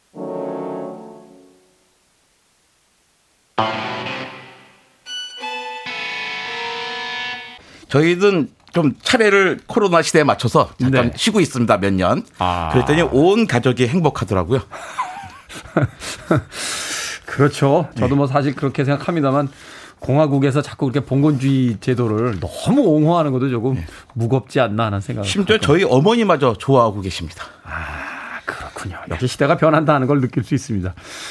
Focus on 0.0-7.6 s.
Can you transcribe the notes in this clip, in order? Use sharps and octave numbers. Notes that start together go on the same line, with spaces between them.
D3 D#3 F3 F#3 A3 C#4
A2 F3
G2 B2
C2 C3
F#6
B3 A5
B3 A4 G#5
A#3 A#4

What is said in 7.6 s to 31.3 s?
저희는 좀 차례를 코로나 시대에 맞춰서 잠깐 네. 쉬고 있습니다. 몇 년. 아. 그랬더니 온 가족이 행복하더라고요. 그렇죠. 저도 뭐 사실 그렇게 생각합니다만 공화국에서 자꾸 그렇게 봉건주의 제도를 너무 옹호하는 것도 조금 무겁지 않나 하는 생각을. 심지어 저희 어머니마저 좋아하고 계십니다. 그렇군요. 역시 시대가 변한다는 걸 느낄 수 있습니다.